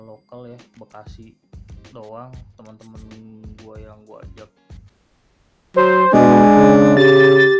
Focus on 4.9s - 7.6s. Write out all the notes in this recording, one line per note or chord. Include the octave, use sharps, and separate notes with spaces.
F#3 C5
B2 G#3 D4 G#5
C#3
G4 A6